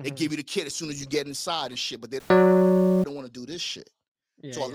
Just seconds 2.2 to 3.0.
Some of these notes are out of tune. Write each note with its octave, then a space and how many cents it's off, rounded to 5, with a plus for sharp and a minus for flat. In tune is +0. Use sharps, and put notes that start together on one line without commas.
F#3 -5 D5 +0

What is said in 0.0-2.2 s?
They give you the kid as soon as you get inside and shit, but they